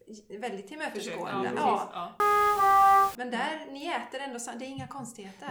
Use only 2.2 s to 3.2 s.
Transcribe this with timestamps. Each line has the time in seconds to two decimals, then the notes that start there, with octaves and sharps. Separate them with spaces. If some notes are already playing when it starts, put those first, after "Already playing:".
Already playing: G#4
2.57 G4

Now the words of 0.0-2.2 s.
väldigt tillmötesgående. Ja, Ja.